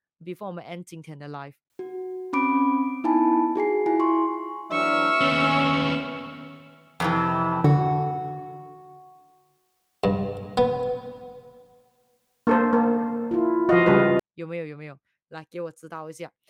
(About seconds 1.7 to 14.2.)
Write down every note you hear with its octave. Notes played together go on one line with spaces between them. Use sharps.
F#4
C4 C#4 B5 D6 D7
B3 D#4 E4 G#5 A5 B5
F#4 G#4 G#5 C7
E4 F4 G#5
C6 C#6
E3 F#3 D4 E5 C#6 E6 F6
D#2 B3 C#4
F2 C3 E3
D3 F#4
G2
B3
A#3 D4 A4 C5
A#3
E4 F4
F3 F4 F#4 D#5 F5
C#3 G3 B4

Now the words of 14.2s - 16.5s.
有没有？有没有？来给我指导一下。